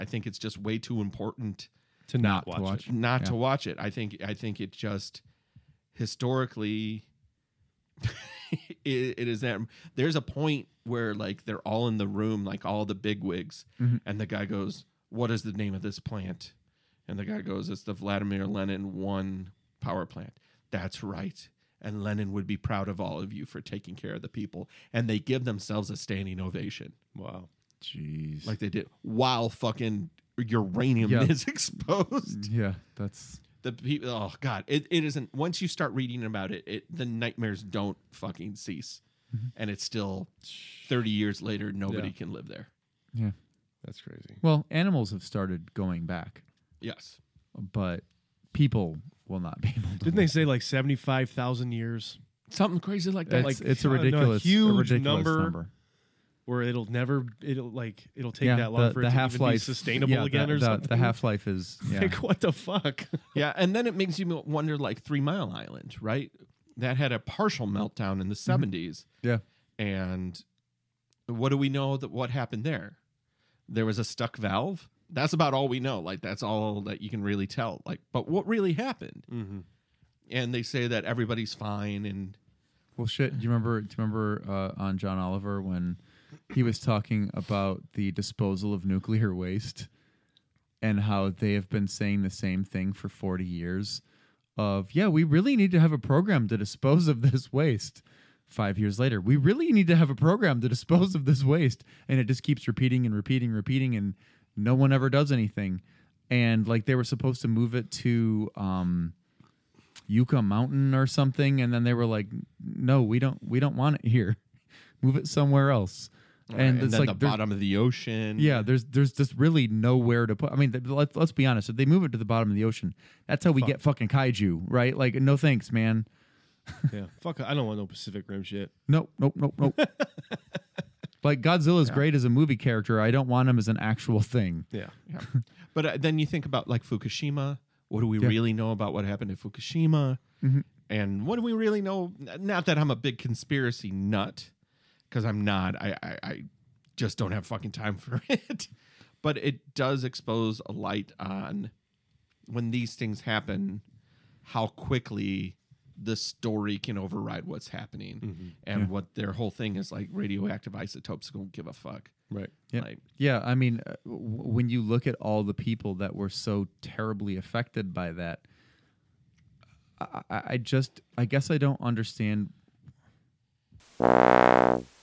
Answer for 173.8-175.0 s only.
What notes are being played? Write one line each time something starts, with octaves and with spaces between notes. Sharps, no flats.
B1